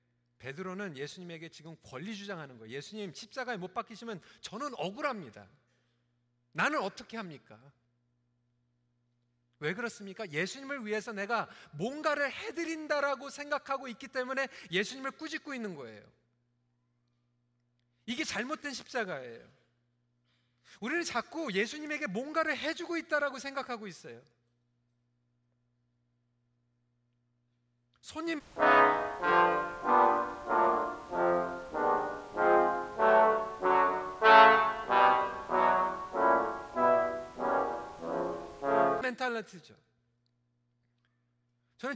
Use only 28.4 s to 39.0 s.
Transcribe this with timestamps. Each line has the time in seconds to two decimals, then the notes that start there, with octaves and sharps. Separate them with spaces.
28.58 C#3 E3 G#3 B3 D#4
29.21 G2 D3 F3
29.83 A#2 G3 B3 D4 F4
30.46 A2 F#3 A#3 D4 F4
31.10 F2 C3 F3
31.72 D#2 D#3 G#3 B3 D4
32.34 G#2 F3 G#3 C4 F4
32.97 G2 D3 F#3 A3
33.61 F#2 D3 F#3
34.23 C#3 F#3 A3
34.85 C2 B2 G3
35.49 E2 B2 F#3
36.12 A#2 F#3 A3 C#4 E4
36.74 B2 G3 B3 E4
37.37 E2 B2 G3 A#3 C#4
38.00 E2 C#3 F3
38.62 C#3 F3 A3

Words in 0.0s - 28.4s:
베드로는 예수님에게 지금 권리 주장하는 거예요. 예수님 십자가에 못 박히시면 저는 억울합니다. 나는 어떻게 합니까? 왜 그렇습니까? 예수님을 위해서 내가 뭔가를 해드린다라고 생각하고 있기 때문에 예수님을 꾸짖고 있는 거예요. 이게 잘못된 십자가예요. 우리는 자꾸 예수님에게 뭔가를 해주고 있다라고 생각하고 있어요. 손님